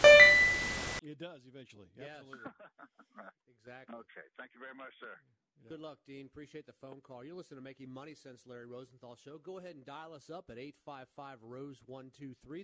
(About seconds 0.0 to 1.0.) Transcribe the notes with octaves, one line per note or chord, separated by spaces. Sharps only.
D5
B6